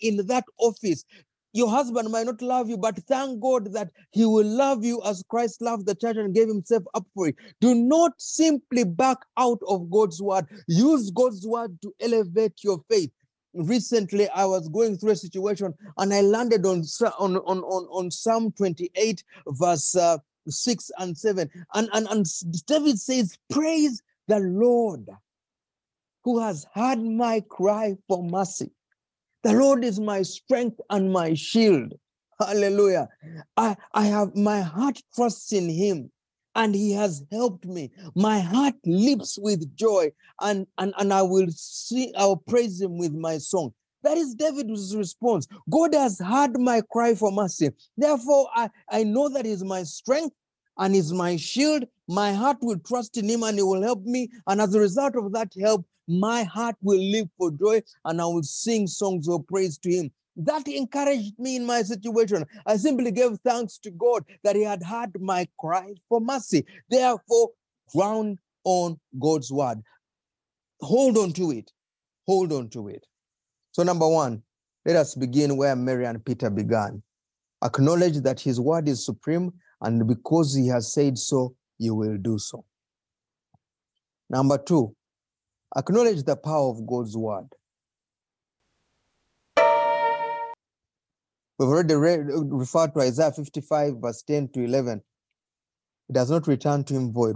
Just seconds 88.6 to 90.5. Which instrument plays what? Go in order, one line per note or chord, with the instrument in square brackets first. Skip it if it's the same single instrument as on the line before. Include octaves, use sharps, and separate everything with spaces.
[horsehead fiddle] A#4 [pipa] D5 E5